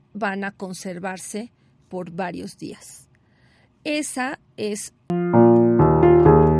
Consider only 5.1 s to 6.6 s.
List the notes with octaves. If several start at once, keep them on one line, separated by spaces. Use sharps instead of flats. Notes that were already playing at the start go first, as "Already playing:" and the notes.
Already playing: F3 F4
A#2
D#2
F4
D#2 G#4